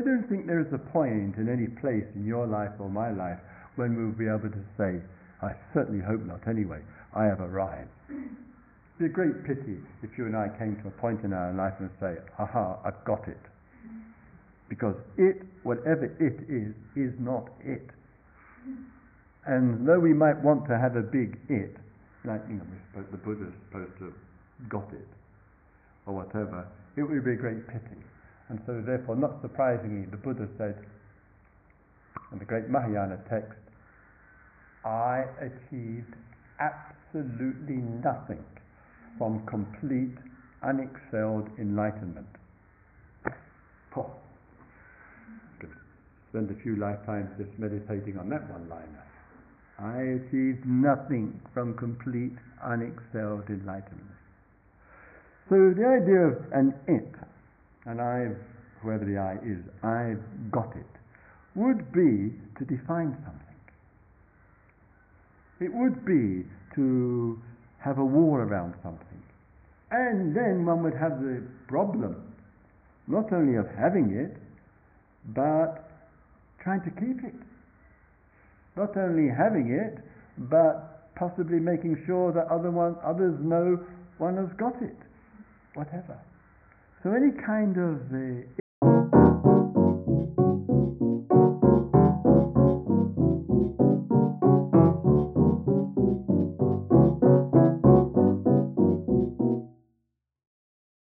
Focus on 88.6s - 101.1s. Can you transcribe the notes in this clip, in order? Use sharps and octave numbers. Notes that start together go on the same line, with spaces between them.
C#3 E3 A#3
E2 B2 G3 A#3 D4
D3 G3 A#3 D4 F#4
F#2 E3 A#3 C#4
D2 C#3 E3
G2 D3 F#3 C#4 F#4
C#2 C#3 F#3 B3
A#2 A#3 C#4
D3 F#3 A#3 D4 F#4
C#2 C#3 F#3 A#3
E2 D3 G3
C#2 C#3 E3 B3
D2 C#3 F#3 C#4
G2 E3 A#3
E2 C#3 F#3 C#4 E4
C#2 B2 F#3
C#3 E3 G3 B3 D4
D3 G3 A#3
C#3 G3 C#4 F#4
F#2 C#3 E3
D2 D3 F#3
E2 D3 G3 A#3
D3 G3 C#4
C#2 B2 G3
F#2 E3 A#3 D4
G2 D3 G3 B3 F#4
C#2 C#3 E3 B3 F#4
C#3 F#3 B3
C#3 E3 B3 E4
C#2 C#3 F#3 B3 F#4
G2 F#3 B3 D4
C#3 G3 B3 E4
F#2 E3 A#3 D4 F#4
C#2 B2 F#3 B3
B2 A#3 E4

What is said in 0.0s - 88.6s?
don't think there is a point in any place in your life or my life when we'll be able to say, I certainly hope not anyway, I have arrived. It'd be a great pity if you and I came to a point in our life and say, aha, I've got it. Because it, whatever it is, is not it. And though we might want to have a big it, like you know, the Buddha's supposed to have got it, or whatever, it would be a great pity. And so therefore, not surprisingly, the Buddha said in the great Mahayana text, I achieved absolutely nothing from complete, unexcelled enlightenment. Oh, could spend a few lifetimes just meditating on that one liner. I achieved nothing from complete, unexcelled enlightenment. So the idea of an it, and I, whoever the I is, I've got it, would be to define something. It would be to have a wall around something. And then one would have the problem, not only of having it, but trying to keep it. Not only having it, but possibly making sure that other one, others know one has got it. Whatever. So any kind of uh,